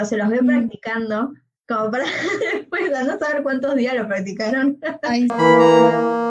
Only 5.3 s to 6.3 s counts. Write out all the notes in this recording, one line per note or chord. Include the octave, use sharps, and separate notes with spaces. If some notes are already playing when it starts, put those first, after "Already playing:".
Already playing: A#3
E3 B5
A#3 A#5
A#3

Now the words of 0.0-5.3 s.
se los ve Mm. practicando como para después de no saber cuántos días lo practicaron, Ay,